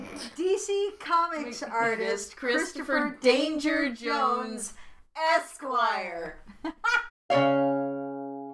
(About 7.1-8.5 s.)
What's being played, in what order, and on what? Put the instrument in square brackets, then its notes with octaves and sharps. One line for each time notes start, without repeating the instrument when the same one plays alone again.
[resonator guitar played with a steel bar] C#3 C#4 C#5 F5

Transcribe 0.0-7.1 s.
DC Comics artist Christopher Danger Jones, Esquire.